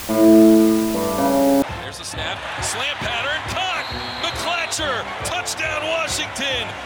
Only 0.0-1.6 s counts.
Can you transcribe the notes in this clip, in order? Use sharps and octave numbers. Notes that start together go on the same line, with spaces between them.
A2
G2
C#3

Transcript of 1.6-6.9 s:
There's a snap, Slam pattern, caught. McClatcher, touchdown, Washington.